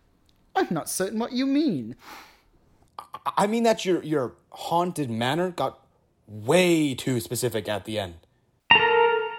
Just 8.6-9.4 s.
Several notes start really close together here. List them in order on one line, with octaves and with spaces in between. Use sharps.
A#5 A4 A#4